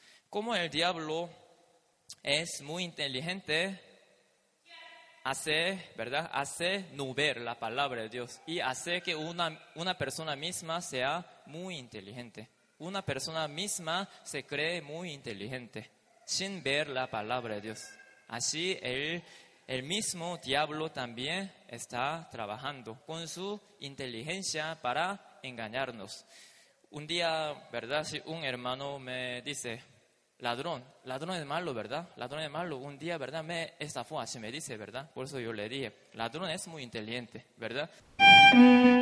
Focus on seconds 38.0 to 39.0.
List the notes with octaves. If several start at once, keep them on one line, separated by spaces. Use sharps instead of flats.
G5
B3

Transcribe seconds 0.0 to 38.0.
Como el diablo es muy inteligente, hace, ¿verdad? Hace nublar la palabra de Dios y hace que una, una persona misma sea muy inteligente. Una persona misma se cree muy inteligente sin ver la palabra de Dios. Así el, El mismo diablo también está trabajando con su inteligencia para engañarnos. Un día, ¿verdad? Si un hermano me dice, ladrón, ladrón es malo, ¿verdad? Ladrón es malo. Un día, ¿verdad? Me estafó, así me dice, ¿verdad? Por eso yo le dije, ladrón es muy inteligente, ¿verdad?